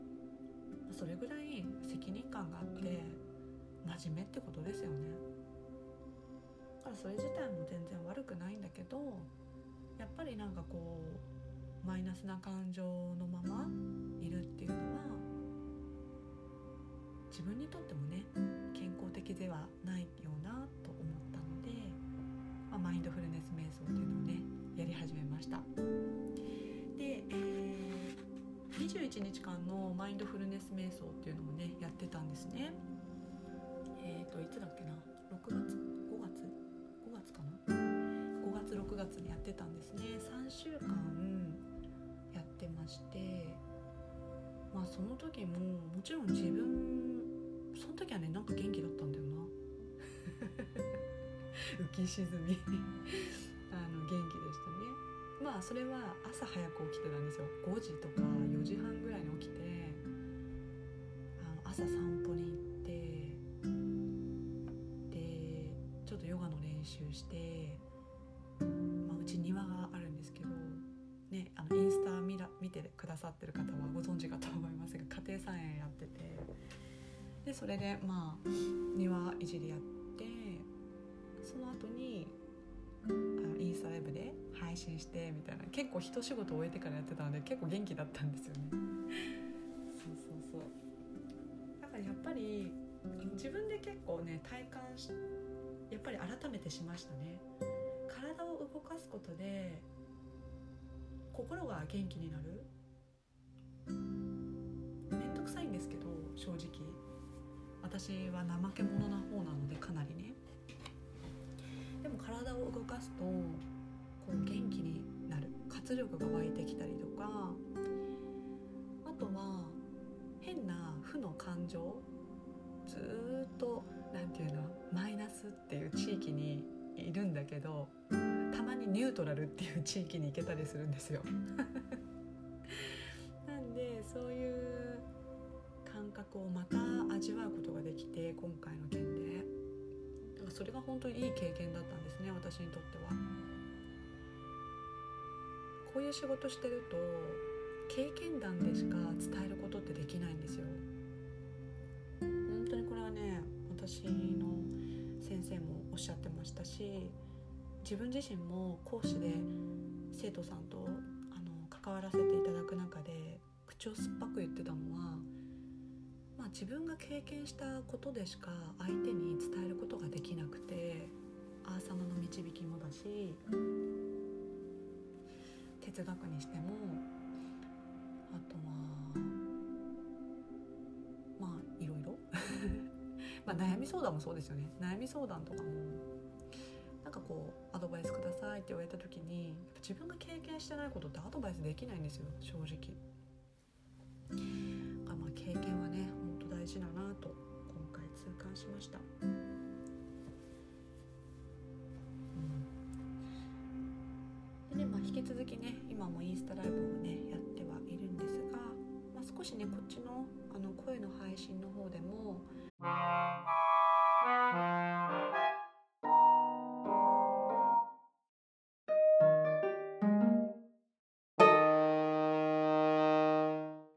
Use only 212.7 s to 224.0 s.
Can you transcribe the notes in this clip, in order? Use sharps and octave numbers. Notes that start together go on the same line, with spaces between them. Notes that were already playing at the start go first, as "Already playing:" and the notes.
C#3 F3
E5 G#5 B5 C#6 D6
B3
F3
D#3 F3 G3 D4 A#4 C5
F4 G4 E5 G#5
D#3 B3 A#5
G3 G#3 D#4
C5
C4 A#4 F5 G#5
D#5
D#3
D5
G4
G#3
A#3
D#3 A4 D#5